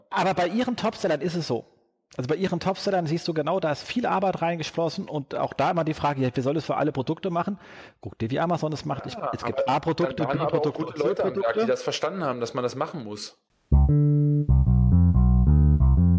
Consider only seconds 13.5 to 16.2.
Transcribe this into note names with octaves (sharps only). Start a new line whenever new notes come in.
C#2
D3
C2
B1
F2
B1
D2
C2
F2